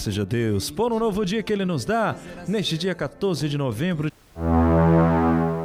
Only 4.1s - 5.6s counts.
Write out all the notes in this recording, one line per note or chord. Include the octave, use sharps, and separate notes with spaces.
E2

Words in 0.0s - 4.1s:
seja Deus por um novo dia que Ele nos dá, neste dia 14 de novembro